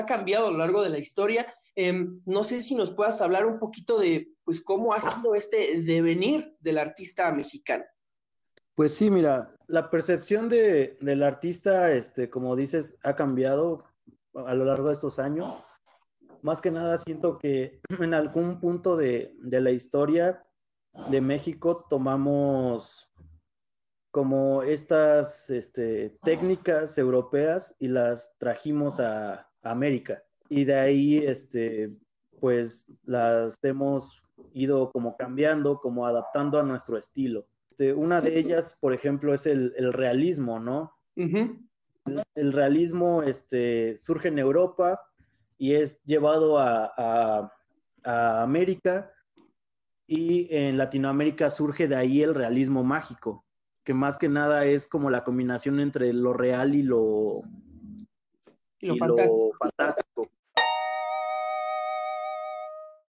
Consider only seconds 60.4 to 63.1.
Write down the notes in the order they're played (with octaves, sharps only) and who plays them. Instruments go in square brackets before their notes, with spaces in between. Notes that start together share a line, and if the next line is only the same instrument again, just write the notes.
[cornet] D#5 [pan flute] F#5 [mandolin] A#5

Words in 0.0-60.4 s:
ha cambiado a lo largo de la historia. Em, no sé si nos puedas hablar un poquito de, pues, cómo ha sido este devenir del artista mexicano. Pues sí, mira, la percepción de, del artista, este, como dices, ha cambiado a lo largo de estos años. Más que nada siento que en algún punto de, la historia de México tomamos como estas este, técnicas europeas y las trajimos a, América. Y de ahí, este, pues las hemos ido como cambiando, como adaptando a nuestro estilo. Este, una de ellas, por ejemplo, es el, realismo, ¿no? El realismo este, surge en Europa y es llevado a, América y en Latinoamérica surge de ahí el realismo mágico, que más que nada es como la combinación entre lo real y lo, y fantástico.